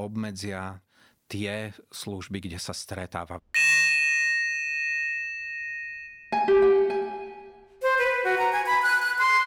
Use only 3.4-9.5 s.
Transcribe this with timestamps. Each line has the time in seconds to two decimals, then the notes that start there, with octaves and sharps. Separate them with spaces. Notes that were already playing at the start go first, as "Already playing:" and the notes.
3.54 A#6 D#7 E7
6.32 G#5
6.48 G4
6.62 F#5
6.90 G#5
7.83 C5
7.99 B4
8.24 F#4
8.38 A#5
8.52 G#5
8.66 B5
8.82 F#6
9.02 F#6
9.19 C6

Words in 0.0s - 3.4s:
obmedzia tie služby, kde sa stretáva